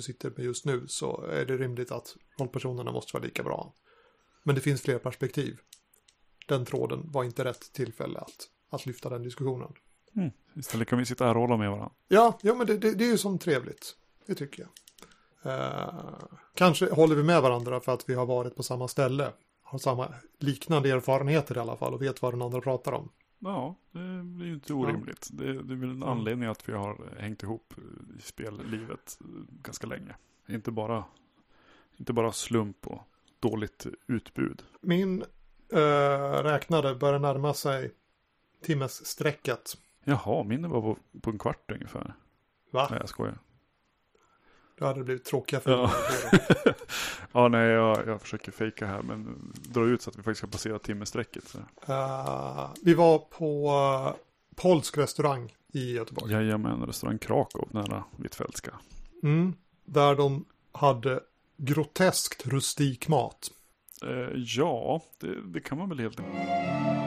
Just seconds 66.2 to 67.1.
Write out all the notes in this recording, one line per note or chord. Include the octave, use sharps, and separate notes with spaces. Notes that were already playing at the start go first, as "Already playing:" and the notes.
Already playing: G2 F3 C#4
F5
C#3 F3 A3 D4 E5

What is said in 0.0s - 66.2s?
sitter med just nu så är det rimligt att rollpersonerna måste vara lika bra. Men det finns fler perspektiv. Den tråden var inte rätt tillfälle att, att lyfta den diskussionen. Mm. Istället kan vi sitta här och hålla med varandra. Ja, ja men det, det, det är ju som trevligt. Det tycker jag. Uh, kanske håller vi med varandra för att vi har varit på samma ställe har samma liknande erfarenheter i alla fall och vet vad den andra pratar om. Ja, det är ju inte orimligt. Ja. Det, det är väl en anledning att vi har hängt ihop i spellivet ganska länge. Inte bara, inte bara slump och dåligt utbud. Min äh, räknade börjar närma sig timmessträcket. Jaha, min var på, på en kvart ungefär. Va? Nej, jag skojar. Då hade det blivit tråkiga filmer. Ja, ja nej, jag, jag försöker fejka här, men dra ut så att vi faktiskt ska passera timmesträcket. Uh, vi var på uh, polsk restaurang i Göteborg. Jajamän, restaurang Krakow nära Hvitfeldtska. Mm, där de hade groteskt rustik mat. Uh, ja, det, det, kan man väl helt